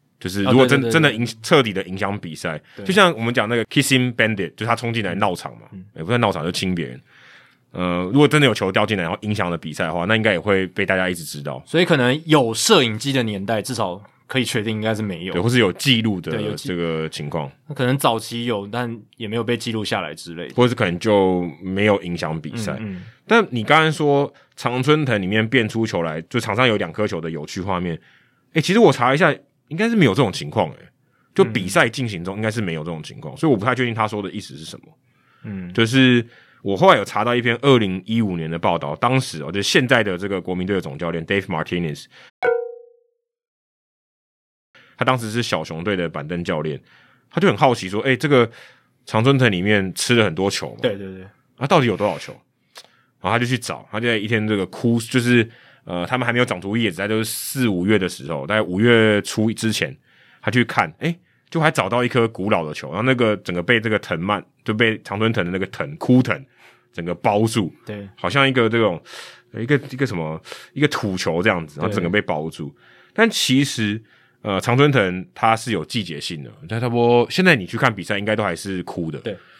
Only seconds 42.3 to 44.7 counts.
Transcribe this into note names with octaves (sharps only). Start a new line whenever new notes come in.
A#4 B4 F#5